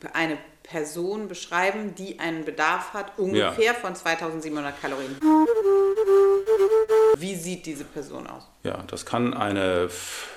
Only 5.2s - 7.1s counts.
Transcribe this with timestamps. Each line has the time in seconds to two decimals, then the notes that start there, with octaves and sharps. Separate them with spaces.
5.22 D#4
5.47 A#4
5.55 A4
5.63 G4
5.96 A4
6.05 G4
6.47 A4
6.58 G4
6.69 A4
6.89 A4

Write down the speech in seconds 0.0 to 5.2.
eine Person beschreiben, die einen Bedarf hat, ungefähr von 2700 Kalorien.